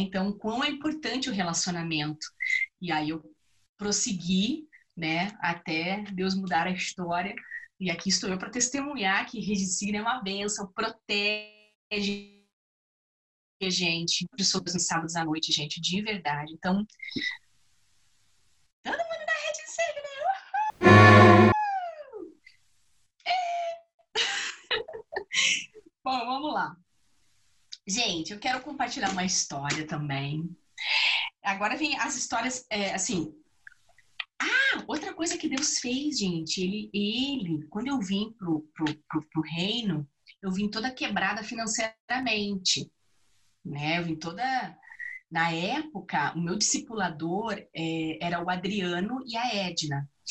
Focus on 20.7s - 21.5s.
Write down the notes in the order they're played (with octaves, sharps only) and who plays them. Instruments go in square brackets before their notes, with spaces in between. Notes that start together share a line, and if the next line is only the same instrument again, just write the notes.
[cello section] G#2 A3 F4 F#4